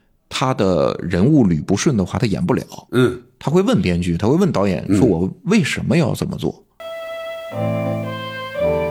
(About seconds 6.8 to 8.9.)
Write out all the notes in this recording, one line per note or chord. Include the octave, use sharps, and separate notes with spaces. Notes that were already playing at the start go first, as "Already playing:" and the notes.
Already playing: E5
A2 E3 C4 D5
C5
E2 D3 G3 D5